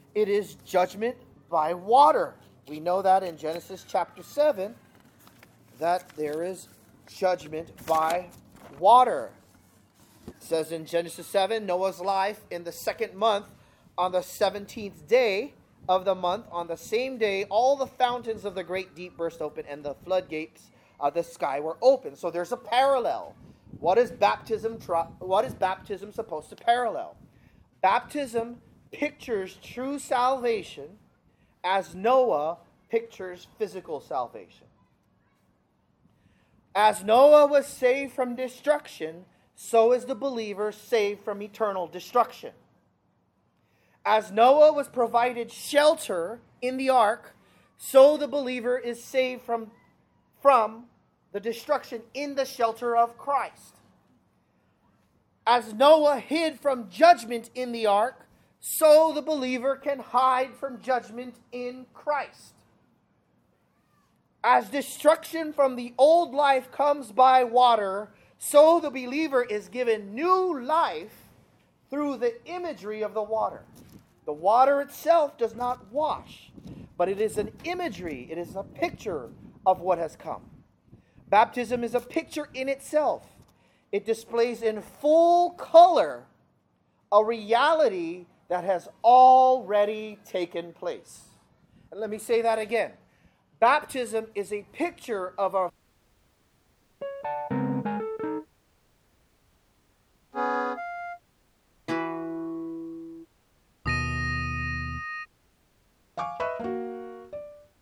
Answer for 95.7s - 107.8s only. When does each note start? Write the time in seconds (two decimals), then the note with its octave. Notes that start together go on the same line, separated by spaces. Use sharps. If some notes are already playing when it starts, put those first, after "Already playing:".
97.02 C#5
97.24 D5 F#5 A5
97.51 C#3 G#3 B3 C4 A#4
97.85 G#3 A#4 G#5
98.00 A4
98.19 D#4 A4
100.35 B3 C#4 G#4
100.77 F5
101.88 E3 E4 F#4 B4
103.86 D#2 B2 D#6 A#6 D#7
106.17 F5 G#5 C#6 D6
106.40 B4 D#5 E5 B5 C#6 F#6
106.60 A#3 F#4
107.33 D5